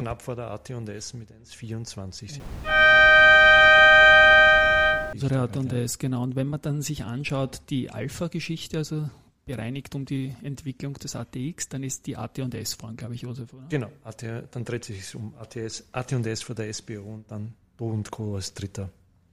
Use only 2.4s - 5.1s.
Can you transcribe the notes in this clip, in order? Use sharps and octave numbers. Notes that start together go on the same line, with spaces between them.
D#5 G5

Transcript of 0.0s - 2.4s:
Knapp vor der AT&S mit 1,24.